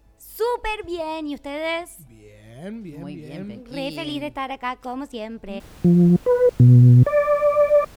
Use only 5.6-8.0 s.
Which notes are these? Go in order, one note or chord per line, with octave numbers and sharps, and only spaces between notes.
F3
B4
B2
D5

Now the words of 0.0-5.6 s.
Súper bien, ¿y ustedes? Bien, bien, Muy bien. bien, Pekín. Re feliz de estar acá, como siempre.